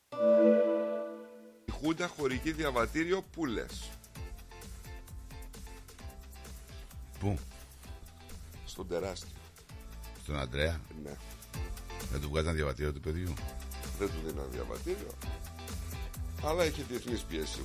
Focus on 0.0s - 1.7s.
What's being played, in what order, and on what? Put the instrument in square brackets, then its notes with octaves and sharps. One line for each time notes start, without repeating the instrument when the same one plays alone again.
[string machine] A3 E4 B4 [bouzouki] D4